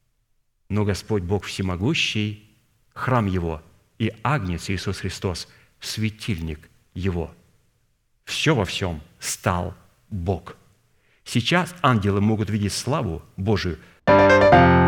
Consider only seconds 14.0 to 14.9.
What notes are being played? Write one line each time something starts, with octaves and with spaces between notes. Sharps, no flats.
G2 G3 D5
D5
C5
D5
F2 C3 F3 F5